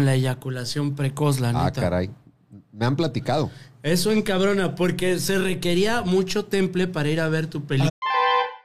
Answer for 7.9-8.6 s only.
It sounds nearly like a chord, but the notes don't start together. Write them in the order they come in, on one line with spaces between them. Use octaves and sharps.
C6 A5 G5 B4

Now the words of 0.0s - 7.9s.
la eyaculación precoz, la Ah, neta. caray. Me han platicado. Eso encabrona, porque se requería mucho temple para ir a ver tu película